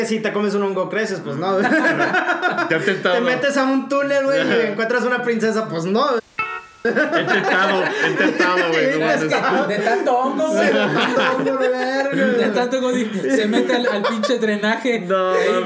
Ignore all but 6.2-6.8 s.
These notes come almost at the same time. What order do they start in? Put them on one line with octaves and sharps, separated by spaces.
A4 F#4 A#4